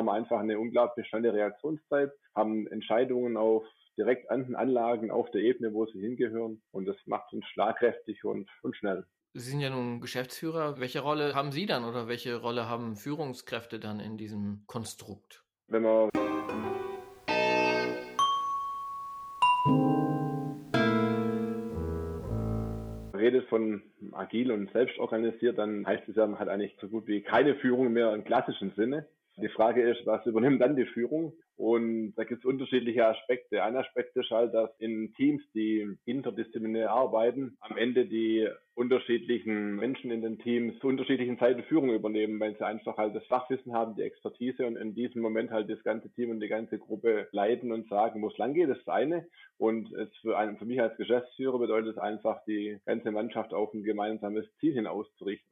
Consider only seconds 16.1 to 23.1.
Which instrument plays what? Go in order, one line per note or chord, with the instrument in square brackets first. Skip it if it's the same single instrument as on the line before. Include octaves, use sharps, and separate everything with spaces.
[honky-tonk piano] G#1 C5 G5 [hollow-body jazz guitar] D#4 G4
[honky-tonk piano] F#2 A2 [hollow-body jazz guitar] B4
[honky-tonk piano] F#4 G4
[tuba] B1 [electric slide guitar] D#4 [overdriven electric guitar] A5
[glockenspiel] C#6
B5
[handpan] D3 D#3 G#3 A#3 C4
[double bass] A#2 A3 [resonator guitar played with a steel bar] A#3 E4
[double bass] E2
A1